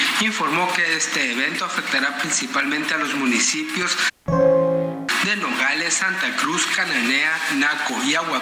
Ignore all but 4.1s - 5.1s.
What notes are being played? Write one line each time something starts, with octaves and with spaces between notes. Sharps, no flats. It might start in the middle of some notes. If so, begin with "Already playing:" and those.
E3 C#4 C5 C#5